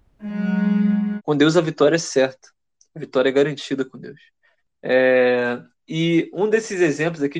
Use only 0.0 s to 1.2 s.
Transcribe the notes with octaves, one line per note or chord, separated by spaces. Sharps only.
F#3 G#3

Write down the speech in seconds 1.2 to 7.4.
Com Deus a vitória é certa. A vitória é garantida com Deus. É... E um desses exemplos aqui